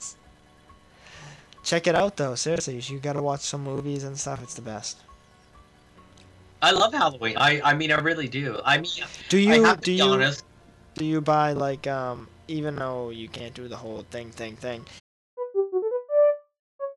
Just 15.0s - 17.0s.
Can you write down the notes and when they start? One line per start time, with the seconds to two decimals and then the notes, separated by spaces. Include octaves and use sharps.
15.37 B4
15.54 G4
15.72 F#4
15.82 A4
15.91 B4
16.09 D5
16.79 C#5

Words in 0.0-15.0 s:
Check it out though. Seriously, you gotta watch some movies and stuff. It's the best. I love Halloween. I, I mean, I really do. I mean, Do I you have to do be you honest. do you buy like um even though you can't do the whole thing, thing, thing,